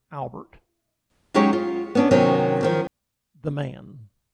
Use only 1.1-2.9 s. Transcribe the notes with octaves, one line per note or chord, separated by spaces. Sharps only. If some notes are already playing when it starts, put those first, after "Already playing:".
F#3 G#3 C#4 D#4 G4 C#5
F4
B3 C#4 D4
C3 D#3 F#3 C4 C#4
D#3 F3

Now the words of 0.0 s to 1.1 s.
Albert,